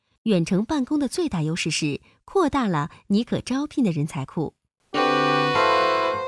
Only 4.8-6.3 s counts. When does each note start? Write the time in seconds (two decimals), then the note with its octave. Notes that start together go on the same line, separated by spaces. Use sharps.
4.94 D3 C4 F#4 G4 B4
5.55 E4 A4 C5 F5 B5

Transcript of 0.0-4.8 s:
远程办公的最大优势是扩大了你可招聘的人才库。